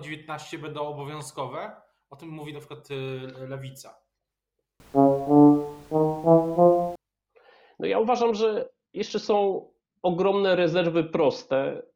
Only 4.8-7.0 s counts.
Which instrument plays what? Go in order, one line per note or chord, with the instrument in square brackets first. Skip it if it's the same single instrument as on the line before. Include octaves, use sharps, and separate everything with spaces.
[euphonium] C#3
D3
D#3
E3
F3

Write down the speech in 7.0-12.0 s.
No ja uważam, że jeszcze są ogromne rezerwy proste,